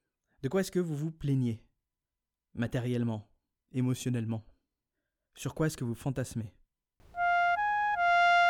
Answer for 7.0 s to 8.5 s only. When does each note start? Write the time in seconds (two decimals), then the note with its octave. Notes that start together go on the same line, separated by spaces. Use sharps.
7.17 F5
7.57 G#5
7.96 F5